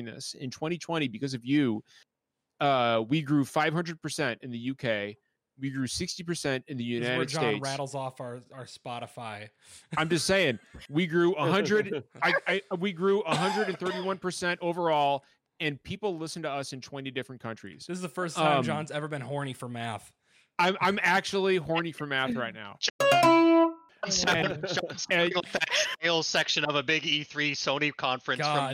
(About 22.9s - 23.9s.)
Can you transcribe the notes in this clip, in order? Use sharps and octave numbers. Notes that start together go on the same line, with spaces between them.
C#5
F4
E4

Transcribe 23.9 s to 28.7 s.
John's And- John's and- like sales section of a big E3 Sony conference God.